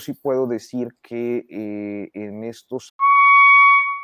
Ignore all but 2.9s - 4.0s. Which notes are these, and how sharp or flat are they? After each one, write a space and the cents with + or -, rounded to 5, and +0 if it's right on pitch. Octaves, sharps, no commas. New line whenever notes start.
C#6 +20